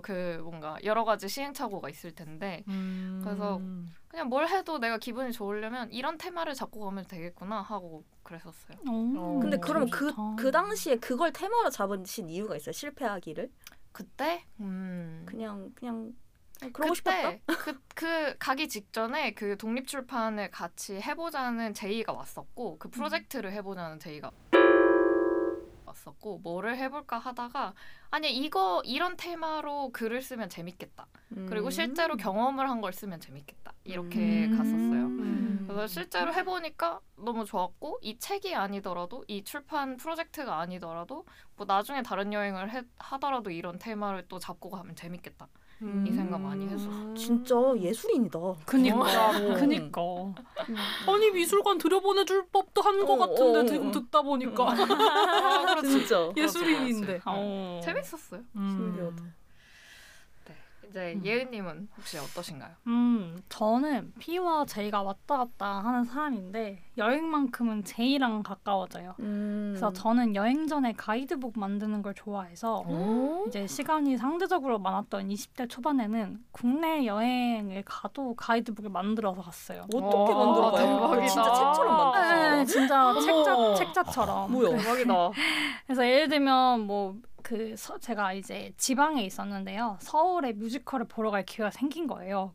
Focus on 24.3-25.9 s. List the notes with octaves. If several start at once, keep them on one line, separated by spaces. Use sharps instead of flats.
E4 F4 G4 A4 C5 C#5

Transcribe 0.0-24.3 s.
그 뭔가 여러 가지 시행착오가 있을 텐데 음. 그래서 그냥 뭘 해도 내가 기분이 좋으려면 이런 테마를 잡고 가면 되겠구나 하고 그랬었어요. 오, 근데 어, 그러면 그. 그 당시에 그걸 테마로 잡으신 이유가 있어요? 실패하기를? 그때 음. 그냥 그냥 그냥 그러고? 그때 그, 그 가기 직전에 그 독립출판을 같이 해보자는 제의가 왔었고 그 프로젝트를 해보자는 제의가